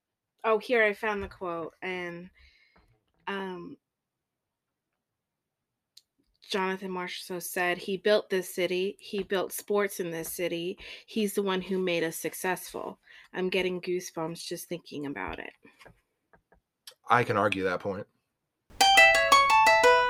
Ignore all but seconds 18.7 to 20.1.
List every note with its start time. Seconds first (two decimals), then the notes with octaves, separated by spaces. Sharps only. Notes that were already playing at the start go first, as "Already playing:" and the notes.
18.81 G5
18.97 E5
19.15 C#5
19.32 C#6
19.50 A5
19.67 E5
19.83 B4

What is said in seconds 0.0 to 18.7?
oh here i found the quote and um jonathan marchessault said he built this city he built sports in this city he's the one who made us successful i'm getting goosebumps just thinking about it I can argue that point.